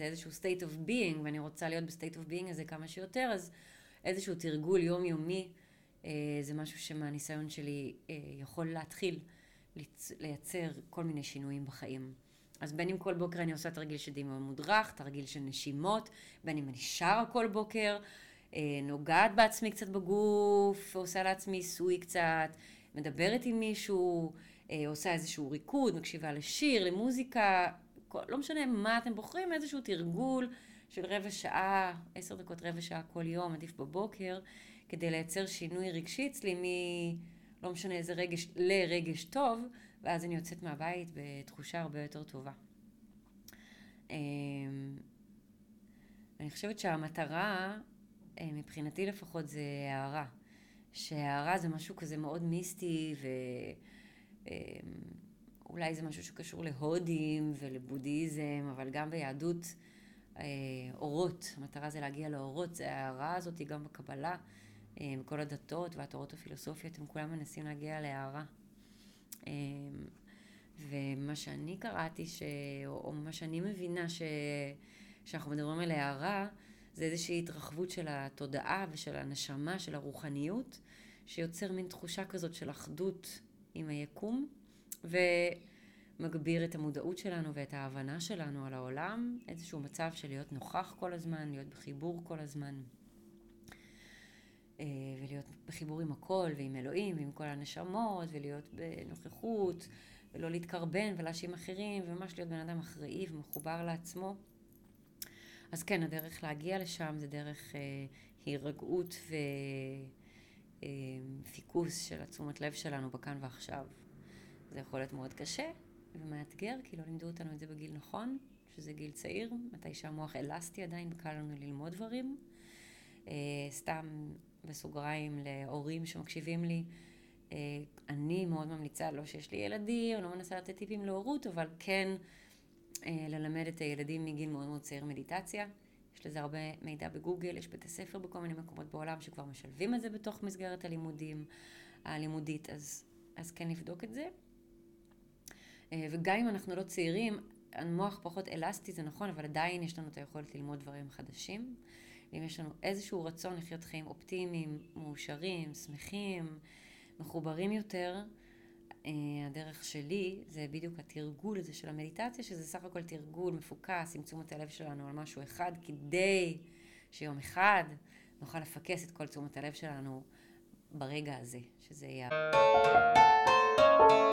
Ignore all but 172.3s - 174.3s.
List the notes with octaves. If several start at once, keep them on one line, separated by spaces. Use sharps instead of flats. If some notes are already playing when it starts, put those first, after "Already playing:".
Already playing: D#3 D#5
A3 C#5
F5
D#3
F5
A4 F#5
C5 A#5
C#4 D#5
A4
A3